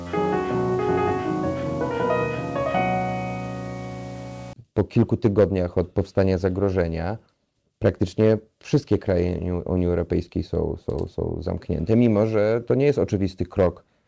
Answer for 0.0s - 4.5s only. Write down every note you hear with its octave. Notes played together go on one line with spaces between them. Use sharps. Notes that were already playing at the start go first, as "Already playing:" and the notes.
Already playing: F2
D#3 F#3 G#4
C#2 F#4
B2 F#3
F#1 F#4
G#4
F#2 F3 F#4
G#4
G#1 F#4
G#2 D#3 F#3
F1 C#5
D#2 C#3 F3
B1 B4
A#4
B2 F#3 B4
D#5
D#2
C#3 F3
C#2 C#5
D#5
B2 F#3 F#5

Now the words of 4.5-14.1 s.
po kilku tygodniach od powstania zagrożenia, praktycznie wszystkie kraje Unii Europejskiej są, są, są zamknięte, mimo że to nie jest oczywisty krok